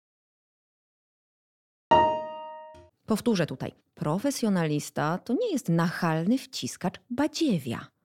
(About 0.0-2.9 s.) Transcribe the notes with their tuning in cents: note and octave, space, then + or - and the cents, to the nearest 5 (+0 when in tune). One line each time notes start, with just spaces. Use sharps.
D#5 +0 A#5 +0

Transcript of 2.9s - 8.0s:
Powtórzę tutaj. Profesjonalista to nie jest nachalny wciskacz badziewia.